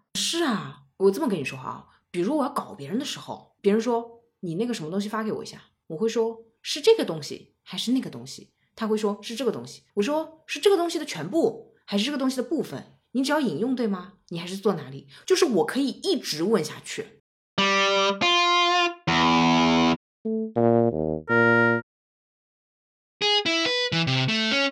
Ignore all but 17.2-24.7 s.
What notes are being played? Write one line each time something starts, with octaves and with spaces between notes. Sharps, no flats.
G3
F4
E2
A3
A#2
D#2
A#2 A#4
G#4
E4
B4
E3
C3
A3
C#4